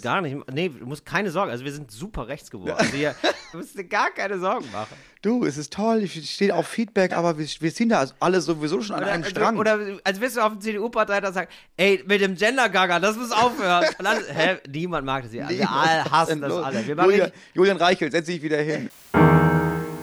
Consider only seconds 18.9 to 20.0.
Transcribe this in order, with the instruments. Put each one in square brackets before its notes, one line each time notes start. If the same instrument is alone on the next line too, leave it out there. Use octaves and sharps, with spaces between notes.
[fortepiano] E2 D#3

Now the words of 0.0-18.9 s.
gar nicht. Nee, du musst keine Sorge. Also wir sind super rechts geworden. Also hier, du musst dir gar keine Sorgen machen. Du, es ist toll, ich stehe auf Feedback, aber wir, wir sind da alle sowieso schon an einem also, Strang. Oder als wirst du auf dem CDU-Parteitag sagen, ey, mit dem Gender-Gaga, das muss aufhören. Dann, hä, niemand mag das hier. Also, wir alle hassen das alle. Wir machen Julian, Julian Reichelt, setz dich wieder hin.